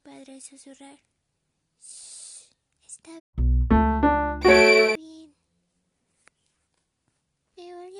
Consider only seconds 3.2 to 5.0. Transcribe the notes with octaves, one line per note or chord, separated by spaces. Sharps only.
B1 B2
C#2 A3 F4
D4
A3 F#4 C#5 D7